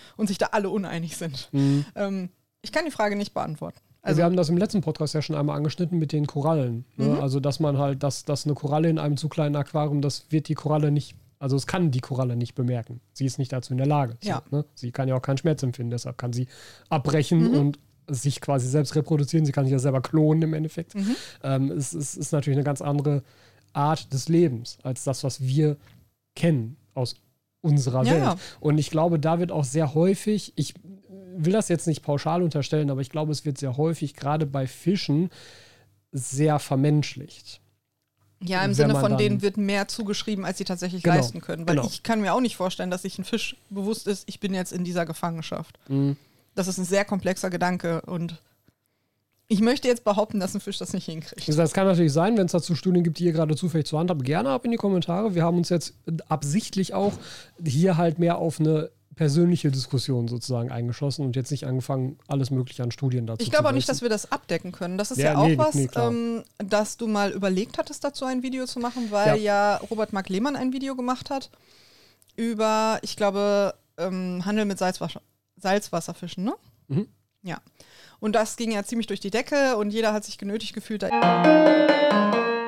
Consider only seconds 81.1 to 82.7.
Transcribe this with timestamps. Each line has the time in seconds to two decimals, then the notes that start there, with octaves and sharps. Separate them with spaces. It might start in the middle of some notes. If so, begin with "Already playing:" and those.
Already playing: A#3 G#5
81.22 F3
81.44 D#4
81.66 D4
81.89 D4
82.11 G#3
82.33 A#3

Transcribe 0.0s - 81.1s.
Und sich da alle uneinig sind. Mhm. Ähm, ich kann die Frage nicht beantworten. Also Also, wir haben das im letzten Podcast ja schon einmal angeschnitten mit den Korallen. Ne? Mhm. Also, dass man halt, dass, dass eine Koralle in einem zu kleinen Aquarium, das wird die Koralle nicht Also es kann die Koralle nicht bemerken. Sie ist nicht dazu in der Lage. Ja. So, ne? Sie kann ja auch keinen Schmerz empfinden, deshalb kann sie abbrechen Mhm. und sich quasi selbst reproduzieren. Sie kann sich ja selber klonen im Endeffekt. Mhm. Ähm, es, es ist natürlich eine ganz andere Art des Lebens als das, was wir kennen aus unserer Ja, Welt. ja. Und ich glaube, da wird auch sehr häufig, ich will das jetzt nicht pauschal unterstellen, aber ich glaube, es wird sehr häufig gerade bei Fischen sehr vermenschlicht. Ja, im Sinne von denen wird mehr zugeschrieben, als sie tatsächlich Genau, leisten können. Weil genau. ich kann mir auch nicht vorstellen, dass sich ein Fisch bewusst ist, ich bin jetzt in dieser Gefangenschaft. Mhm. Das ist ein sehr komplexer Gedanke und ich möchte jetzt behaupten, dass ein Fisch das nicht hinkriegt. Es kann natürlich sein, wenn es dazu Studien gibt, die ihr gerade zufällig zur Hand habt, gerne ab in die Kommentare. Wir haben uns jetzt absichtlich auch hier halt mehr auf eine persönliche Diskussion sozusagen eingeschossen und jetzt nicht angefangen, alles Mögliche an Studien dazu Ich glaube zu auch nicht, dass wir das abdecken können. Das ist Ja, ja, auch nee, was, nee, ähm, dass du mal überlegt hattest, dazu ein Video zu machen, weil ja, Robert Mark Lehmann ein Video gemacht hat über, ich glaube, ähm, Handel mit Salzwasser, Salzwasserfischen, ne? Mhm. Ja. Und das ging ja ziemlich durch die Decke und jeder hat sich genötigt gefühlt, da